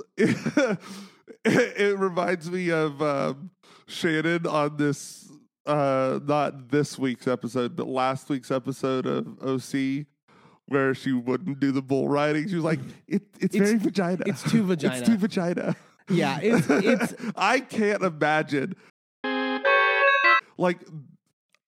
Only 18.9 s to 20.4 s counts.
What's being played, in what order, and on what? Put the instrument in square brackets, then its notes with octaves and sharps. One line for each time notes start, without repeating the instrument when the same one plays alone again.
[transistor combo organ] C4 G#4
[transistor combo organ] G4 A4 B4 [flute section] C#5 [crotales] C#6 G6
[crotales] G#6 E7
[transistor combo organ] F4 D5 [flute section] C6 E6 [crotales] B6 E7